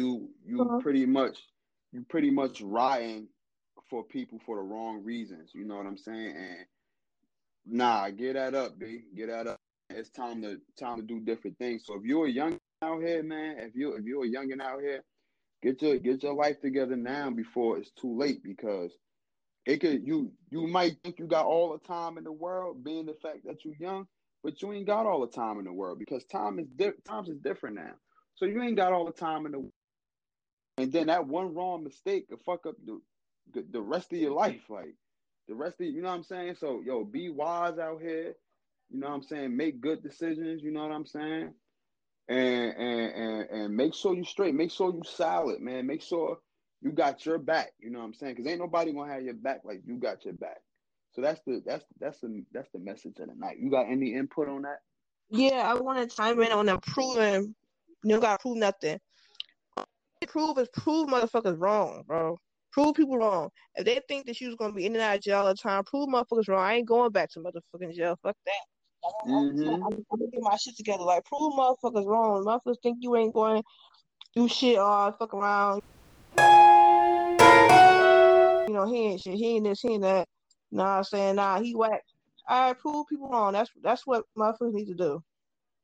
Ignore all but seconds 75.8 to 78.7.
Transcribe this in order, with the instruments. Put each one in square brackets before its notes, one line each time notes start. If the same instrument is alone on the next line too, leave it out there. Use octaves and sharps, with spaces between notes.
[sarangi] F4 [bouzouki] G#5
[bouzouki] A2 A#4 F5
[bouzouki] F#4 [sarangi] F#5
[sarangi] E5